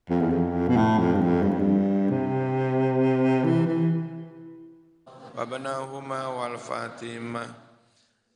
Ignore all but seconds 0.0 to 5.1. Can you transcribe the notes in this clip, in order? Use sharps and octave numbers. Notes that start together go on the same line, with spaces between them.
F2
E2
F2
B2
A2
F2
G2
F2
G2
F2
G2
C3
E3
E3